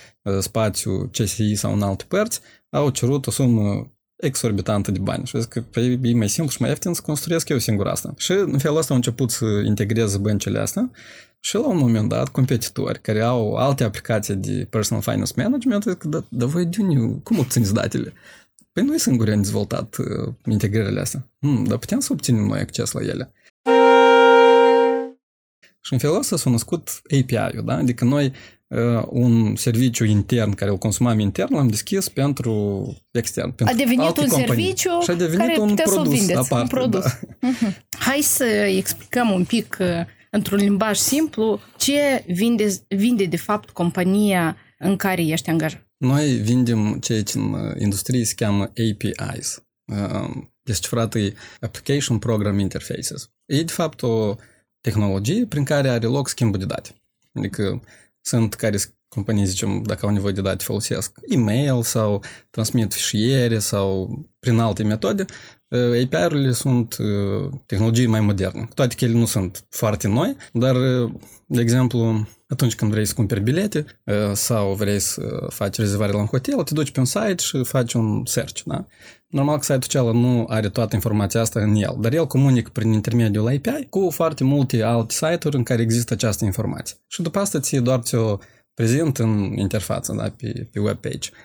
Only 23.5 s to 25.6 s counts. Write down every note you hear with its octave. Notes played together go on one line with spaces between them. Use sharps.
C4 A#4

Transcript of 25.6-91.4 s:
Și în felul ăsta s-a născut API-ul, da? Adică noi uh, un serviciu intern care îl consumam intern l-am deschis pentru extern. Pentru a devenit un companii. serviciu și a devenit care un produs să aparte, un produs. Da. Uh-huh. Hai să explicăm un pic uh, într-un limbaj simplu ce vinde, vinde de fapt compania în care ești angajat. Noi vindem ceea ce în industrie se cheamă APIs. Uh, descifrat e Application Program Interfaces. E de fapt o tehnologie prin care are loc schimbul de date. Adică sunt care companii, zicem, dacă au nevoie de date, folosesc e-mail sau transmit fișiere sau prin alte metode API-urile sunt tehnologii mai moderne, cu toate că ele nu sunt foarte noi, dar, de exemplu, atunci când vrei să cumperi bilete sau vrei să faci rezervare la un hotel, te duci pe un site și faci un search, da? Normal că site-ul acela nu are toată informația asta în el, dar el comunică prin intermediul API cu foarte multe alte site-uri în care există această informație. Și după asta ție doar ți-o prezint în interfață, da, pe, pe web page.